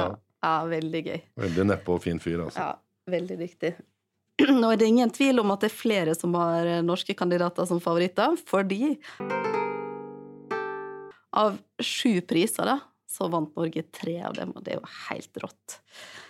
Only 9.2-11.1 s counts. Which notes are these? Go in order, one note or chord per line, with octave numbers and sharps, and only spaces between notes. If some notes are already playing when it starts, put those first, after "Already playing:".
Already playing: D3 G3 B3
A#4 C5
A4
G#4 A#4
G4 A4